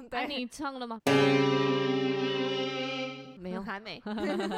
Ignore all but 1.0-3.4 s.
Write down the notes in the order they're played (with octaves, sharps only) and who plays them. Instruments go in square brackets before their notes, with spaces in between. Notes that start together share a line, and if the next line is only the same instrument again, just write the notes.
[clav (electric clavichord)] C#3 [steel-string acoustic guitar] G3 [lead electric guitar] C4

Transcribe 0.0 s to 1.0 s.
哎，你唱了吗？